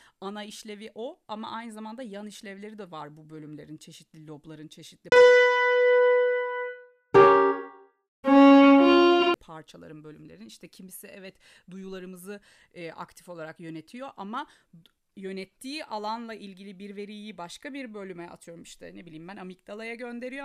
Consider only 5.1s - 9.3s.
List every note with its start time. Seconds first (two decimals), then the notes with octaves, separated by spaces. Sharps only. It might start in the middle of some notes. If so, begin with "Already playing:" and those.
5.12 B4
7.14 C#4 G4 A#4
8.27 C#4
8.80 F4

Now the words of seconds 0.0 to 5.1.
Ana işlevi o ama aynı zamanda yan işlevleri de var bu bölümlerin, çeşitli lobların, çeşitli